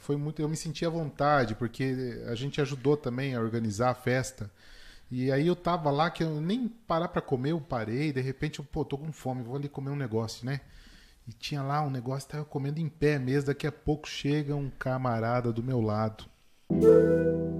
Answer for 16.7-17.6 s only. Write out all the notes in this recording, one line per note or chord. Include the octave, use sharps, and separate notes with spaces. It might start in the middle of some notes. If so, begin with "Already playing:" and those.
Already playing: E2 E3 G3
A4
B4